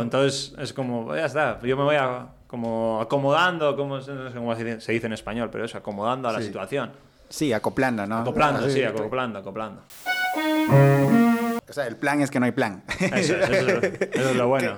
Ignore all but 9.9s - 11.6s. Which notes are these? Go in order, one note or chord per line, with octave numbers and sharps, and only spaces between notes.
F#5
D#4
C#3
A#3